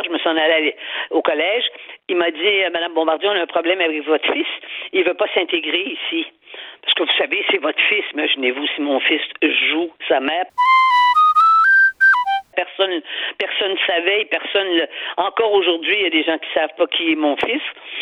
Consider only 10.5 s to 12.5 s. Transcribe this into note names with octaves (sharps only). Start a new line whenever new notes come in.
B5
C6
B5
D#6
D#6
E6
G6
G6
B5
G5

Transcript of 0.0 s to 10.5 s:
Je me suis en allé aller au collège. Il m'a dit, euh, Madame Bombardier, on a un problème avec votre fils. Il veut pas s'intégrer ici. Parce que vous savez, c'est votre fils. Imaginez-vous si mon fils joue sa mère.